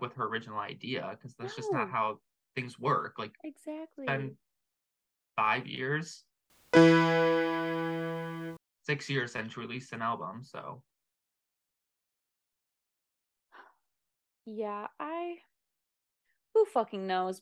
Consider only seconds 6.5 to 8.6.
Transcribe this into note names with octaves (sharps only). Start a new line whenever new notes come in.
E3 E4 B4